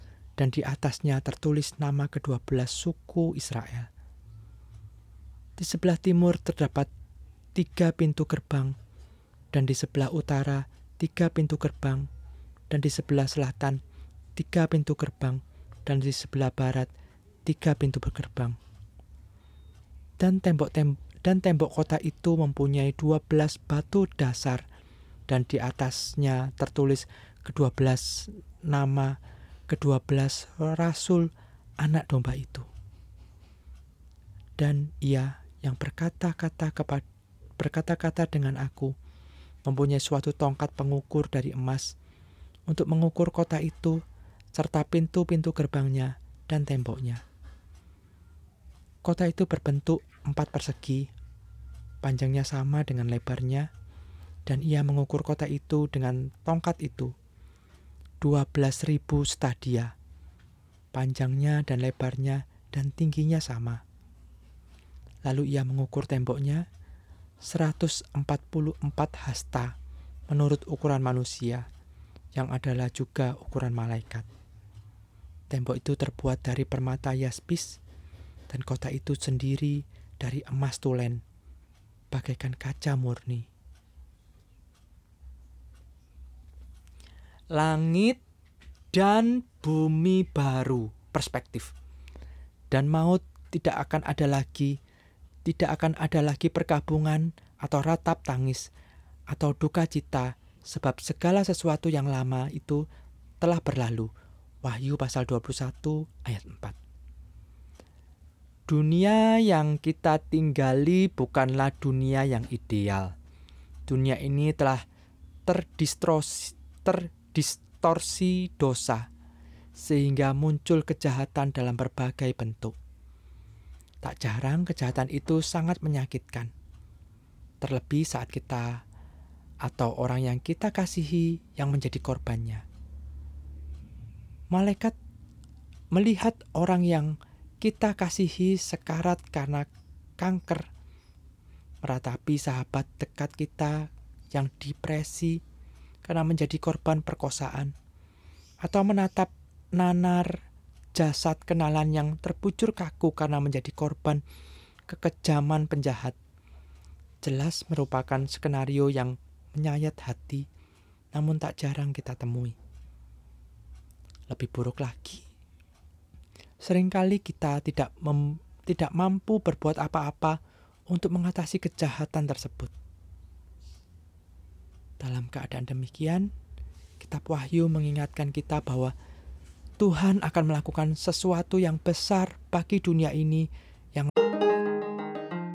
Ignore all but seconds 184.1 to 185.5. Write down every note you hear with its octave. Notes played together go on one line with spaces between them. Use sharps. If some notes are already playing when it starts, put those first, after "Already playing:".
G#3 A#4
D#4
G#4
G#3
D#3
G#3
D#3
D#4
F3